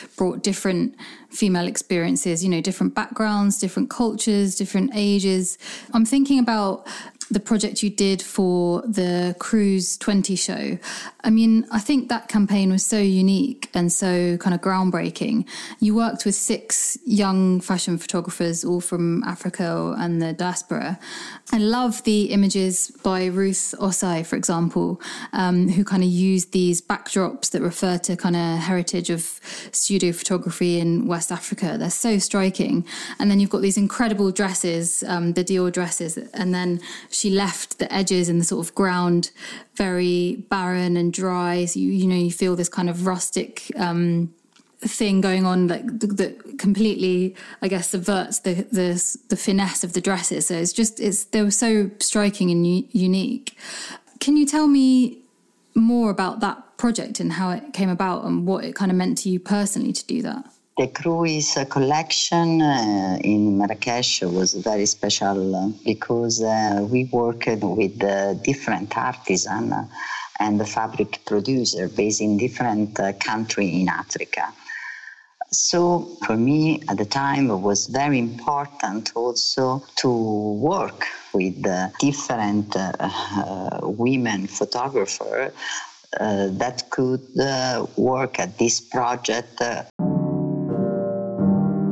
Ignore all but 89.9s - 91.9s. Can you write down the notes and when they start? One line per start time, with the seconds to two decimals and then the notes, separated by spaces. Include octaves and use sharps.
89.99 F2 D3 F#3
90.69 A#2 G3
91.38 G2 D#3 G3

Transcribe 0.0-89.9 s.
brought different female experiences, you know, different backgrounds, different cultures, different ages. I'm thinking about the project you did for the Cruise 20 show. I mean, I think that campaign was so unique and so kind of groundbreaking. You worked with six young fashion photographers, all from Africa and the diaspora. I love the images by Ruth Ossai, for example, um, who kind of used these backdrops that refer to kind of heritage of studio photography in West Africa. They're so striking. And then you've got these incredible dresses, um, the Dior dresses, and then she left the edges and the sort of ground very barren and dry. So you, you know, you feel this kind of rustic, um, thing going on that completely i guess subverts the, the the finesse of the dresses. So it's just it's they were so striking and u- unique. Can you tell me more about that project and how it came about and what it kind of meant to you personally to do that the cruise collection uh, in Marrakesh was very special uh, because uh, we worked with uh, different artisans and fabric producer based in different uh, countries in Africa. So for me at the time it was very important also to work with uh, different women photographers that could work at this project